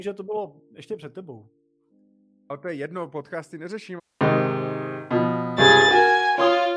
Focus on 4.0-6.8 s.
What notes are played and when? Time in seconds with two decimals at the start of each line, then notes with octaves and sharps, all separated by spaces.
4.21 G#2 C3 D#3
5.11 B2 F3
5.58 C#2 G2 C3 G#4 A6
5.91 F#4 A#4 G#5
6.38 F4 C#5 C6 D#6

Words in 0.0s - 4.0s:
že to bylo ještě před tebou. Ale to je jedno, podcasty neřeším,